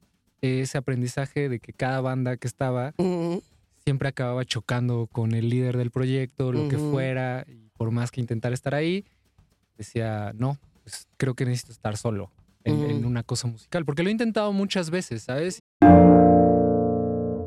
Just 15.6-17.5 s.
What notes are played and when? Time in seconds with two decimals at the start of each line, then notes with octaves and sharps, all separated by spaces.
15.82 F2 A#2 D4 F4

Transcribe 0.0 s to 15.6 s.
ese aprendizaje de que cada banda que estaba siempre acababa chocando con el líder del proyecto, lo que fuera, y por más que intentar estar ahí, decía, no, pues creo que necesito estar solo en, en una cosa musical, porque lo he intentado muchas veces, ¿sabes?